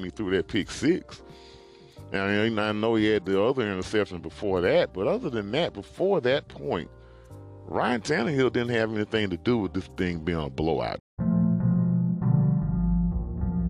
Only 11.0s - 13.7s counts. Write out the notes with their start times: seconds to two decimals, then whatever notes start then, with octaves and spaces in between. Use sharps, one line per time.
11.19 A#2 F3 A3
11.60 B2 F3 G#3
12.22 B2 D3 F3 G3
12.62 G#1 F3
13.11 A#1 D#2
13.37 B1 F#2 F3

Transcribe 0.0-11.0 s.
He threw that pick six. And I know he had the other interception before that, but other than that, before that point, Ryan Tannehill didn't have anything to do with this thing being a blowout.